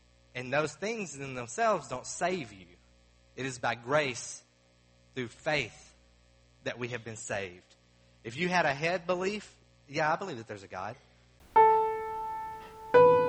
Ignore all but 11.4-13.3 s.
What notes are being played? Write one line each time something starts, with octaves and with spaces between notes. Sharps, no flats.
A4
B4